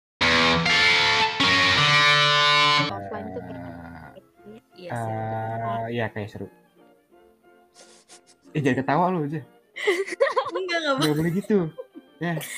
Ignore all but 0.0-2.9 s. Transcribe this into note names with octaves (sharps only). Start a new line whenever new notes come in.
E2
A4 F5
C#4 A#4
D3